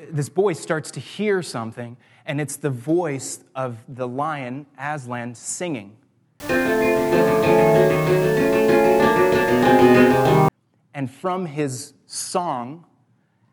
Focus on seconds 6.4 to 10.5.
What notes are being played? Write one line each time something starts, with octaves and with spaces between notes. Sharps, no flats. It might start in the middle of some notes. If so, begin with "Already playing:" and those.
Already playing: D4
C4 F4
A3
C4 F4
D3
F3 A3 C#4
D3
F3 A3 C#4
D#3
F#3 A#3
D#3
F#3 A#3
A3
C#4 F4
A3
C#4 F4
F#3
A#3 D4
F#3
A#3 D4
B2
G#3 C4
B2
G#3 C4
C3
D#3 G3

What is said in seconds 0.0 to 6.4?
this boy starts to hear something, and it's the voice of the lion, Aslan, singing.